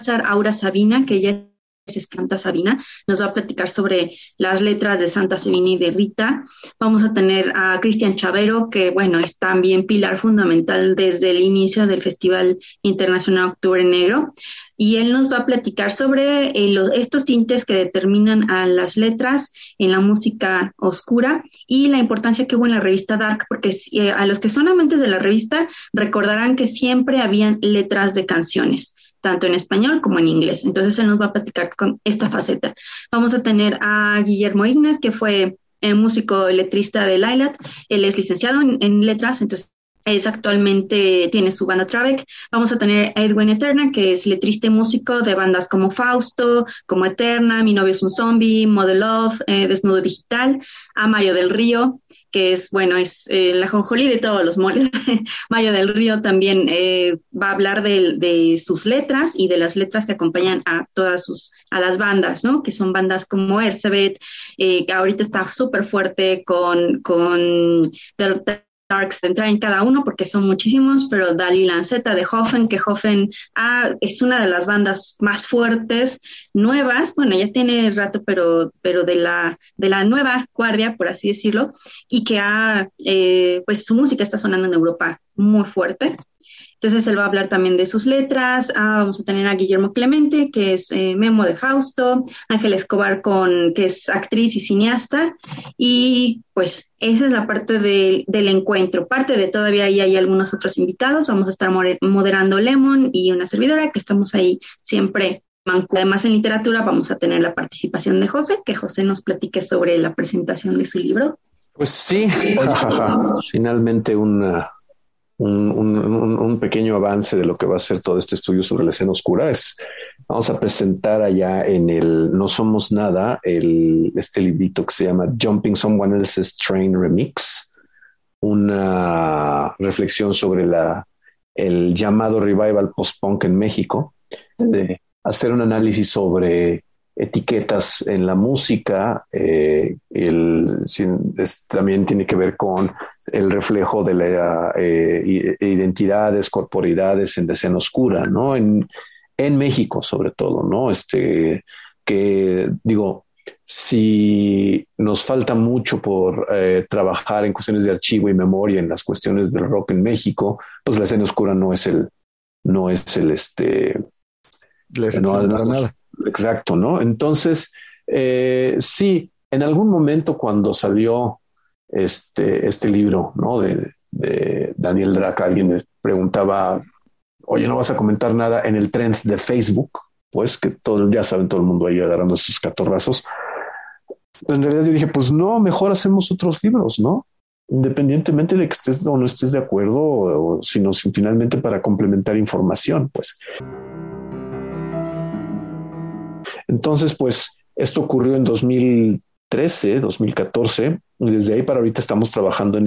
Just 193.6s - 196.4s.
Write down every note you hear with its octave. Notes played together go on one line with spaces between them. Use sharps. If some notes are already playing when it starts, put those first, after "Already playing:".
Already playing: C2 C3
C2
E3
C2
C3
C2
E3
E3 E5
E3
G#2
G#2
E3
E3
G#2